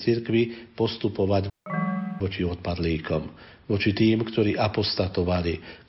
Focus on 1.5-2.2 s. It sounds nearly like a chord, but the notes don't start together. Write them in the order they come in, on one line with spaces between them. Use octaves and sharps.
F#3 E3 G#3